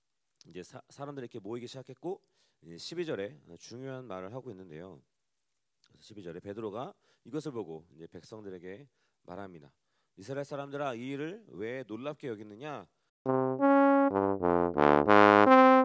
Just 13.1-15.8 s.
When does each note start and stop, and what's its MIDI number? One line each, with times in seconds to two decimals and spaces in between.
13.26 13.54 48
13.60 14.09 61
14.10 14.33 43
14.41 14.67 41
14.76 15.00 38
15.07 15.45 44
15.46 15.81 60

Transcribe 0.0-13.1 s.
이제 사, 람들이 이렇게 모이기 시작했고 12절에 중요한 말을 하고 있는데요. 그래서 12절에 베드로가 이것을 보고 이제 백성들에게 말합니다. 이스라엘 사람들아 이 일을 왜 놀랍게 여기느냐?